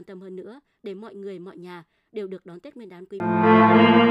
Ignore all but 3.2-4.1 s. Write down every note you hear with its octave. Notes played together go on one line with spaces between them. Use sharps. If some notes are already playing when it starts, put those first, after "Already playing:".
Already playing: A2 F3
A3
A#3